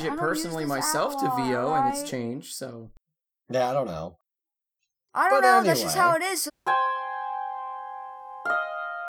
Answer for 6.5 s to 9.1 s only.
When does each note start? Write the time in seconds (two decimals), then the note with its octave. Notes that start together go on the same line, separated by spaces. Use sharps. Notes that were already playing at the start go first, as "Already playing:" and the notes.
6.66 C5 G5 G#5
8.45 D#5 F5